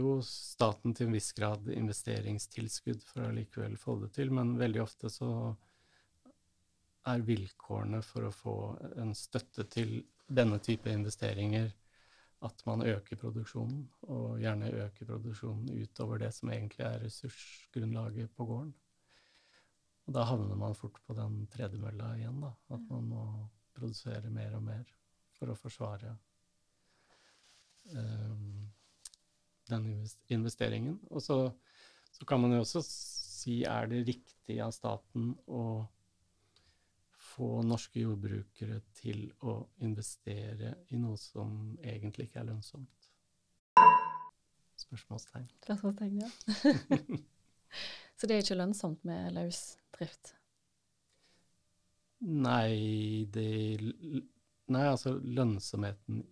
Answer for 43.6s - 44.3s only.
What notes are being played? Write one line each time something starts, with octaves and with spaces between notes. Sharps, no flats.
B5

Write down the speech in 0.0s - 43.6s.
jo staten til en viss grad investeringstilskudd for å likevel få det til, men veldig ofte så er vilkårene for å få en støtte til denne type investeringer at man øker produksjonen, og gjerne øker produksjonen utover det som egentlig er ressursgrunnlaget på gården. Og da havner man fort på den tredemølla igjen, da. At man må produsere mer og mer for å forsvare um, den investeringen. Og så, så, kan man jo også si er det riktig av staten å få norske jordbrukere til å investere i noe som egentlig ikke er lønnsomt?